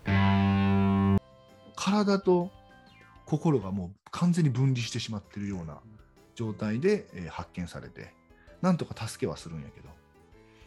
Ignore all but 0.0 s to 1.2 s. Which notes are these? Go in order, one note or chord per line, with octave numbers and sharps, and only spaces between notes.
G2